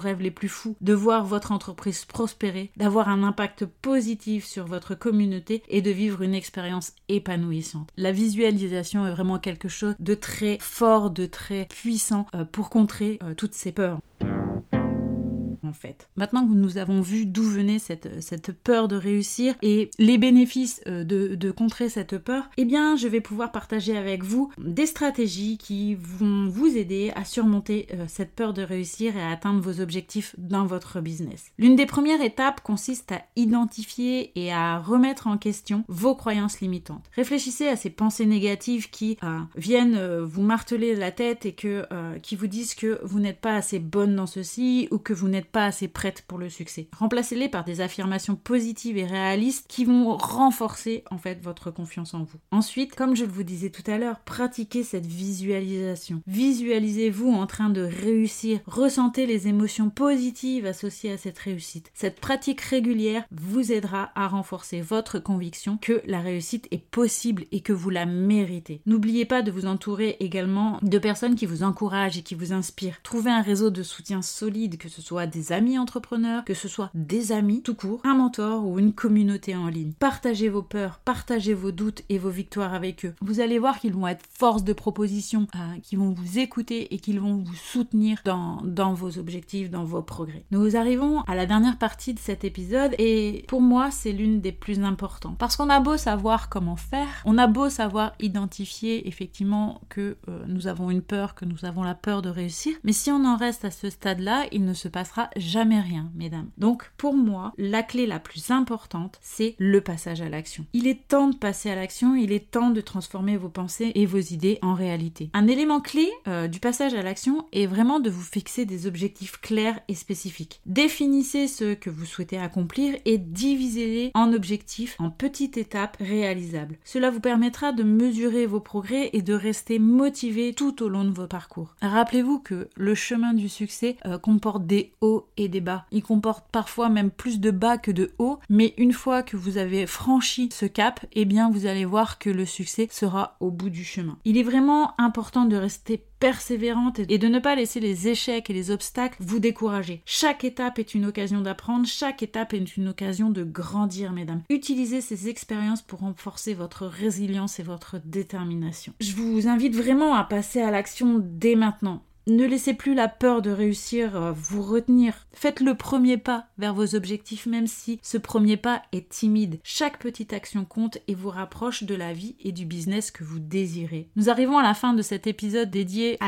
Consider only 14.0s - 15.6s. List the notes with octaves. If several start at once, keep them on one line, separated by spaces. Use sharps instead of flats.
D1 A#1 G2 A#2
E2 B2 A3 C4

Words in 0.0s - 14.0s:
rêves les plus fous, de voir votre entreprise prospérer, d'avoir un impact positif sur votre communauté et de vivre une expérience épanouissante. La visualisation est vraiment quelque chose de très fort, de très puissant euh, pour contrer euh, toutes ces peurs